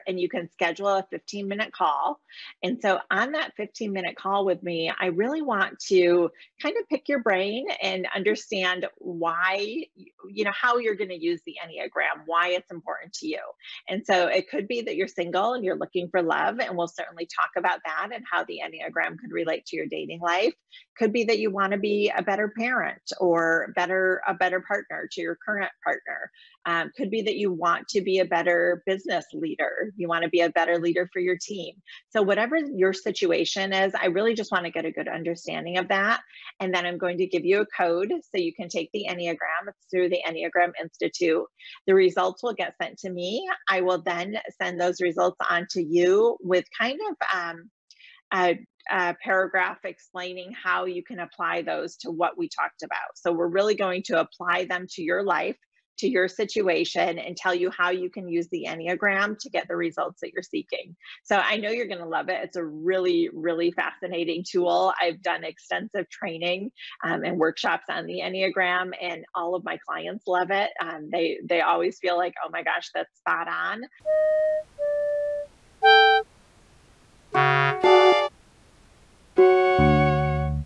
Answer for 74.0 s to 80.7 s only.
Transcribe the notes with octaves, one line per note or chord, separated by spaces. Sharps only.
D#5
D5
A4 G5
C#3 F#4
F#4 G#4 D5 F5 A5
F#4 C#5 F#5
D2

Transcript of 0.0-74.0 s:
and you can schedule a 15 minute call. And so on that 15 minute call with me, I really want to kind of pick your brain and understand why, you know, how you're going to use the Enneagram, why it's important to you. And so it could be that you're single and you're looking for love, and we'll certainly talk about that and how the Enneagram could relate to your dating life. Could be that you want to be a better parent or better a better partner to your current partner Um, could be that you want to be a better business leader. You want to be a better leader for your team. So, whatever your situation is, I really just want to get a good understanding of that. And then I'm going to give you a code so you can take the Enneagram. It's through the Enneagram Institute. The results will get sent to me. I will then send those results on to you with kind of um, a, a, paragraph explaining how you can apply those to what we talked about. So we're really going to apply them to your life to your situation and tell you how you can use the Enneagram to get the results that you're seeking. So I know you're going to love it. It's a really, really fascinating tool. I've done extensive training um, and workshops on the Enneagram, and all of my clients love it. Um, they they always feel like, oh my gosh, that's spot on.